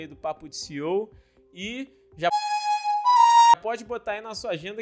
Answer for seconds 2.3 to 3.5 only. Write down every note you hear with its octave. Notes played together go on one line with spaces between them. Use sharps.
G#5
B5
A#5